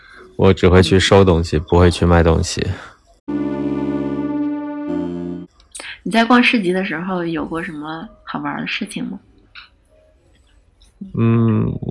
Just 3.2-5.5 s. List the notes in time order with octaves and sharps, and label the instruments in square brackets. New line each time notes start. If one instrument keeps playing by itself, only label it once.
[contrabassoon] C#2 [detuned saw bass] D4
[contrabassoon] F2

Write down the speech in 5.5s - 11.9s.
你在逛市集的时候有过什么好玩的事情吗？嗯，